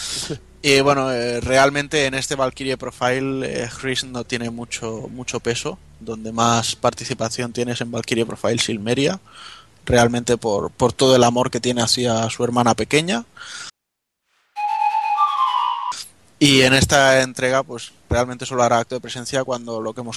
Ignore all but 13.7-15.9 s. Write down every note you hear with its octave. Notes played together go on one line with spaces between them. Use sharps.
G#5
A5
G#5
A5
G#5
D6
C#6
C6
B5
A#5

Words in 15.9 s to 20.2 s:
Y en esta entrega, pues realmente solo hará acto de presencia cuando lo que hemos